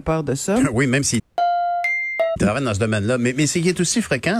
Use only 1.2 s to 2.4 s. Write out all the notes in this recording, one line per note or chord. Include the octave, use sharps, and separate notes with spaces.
F5
C7
E5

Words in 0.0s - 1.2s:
peur de ça. Oui, même s'ils